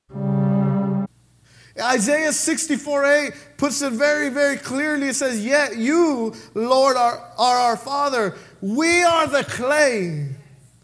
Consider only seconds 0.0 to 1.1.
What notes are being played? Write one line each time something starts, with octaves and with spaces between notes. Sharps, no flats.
C#3 G3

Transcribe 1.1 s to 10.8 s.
Isaiah 64 8 puts it very, very clearly. It says, Yet you, Lord, are, are our Father. We are the clay.